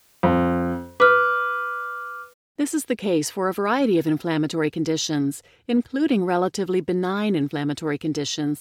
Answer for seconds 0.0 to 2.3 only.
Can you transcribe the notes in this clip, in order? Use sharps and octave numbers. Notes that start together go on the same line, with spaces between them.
F2
B4 D6 F6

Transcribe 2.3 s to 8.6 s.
This is the case for a variety of inflammatory conditions, including relatively benign inflammatory conditions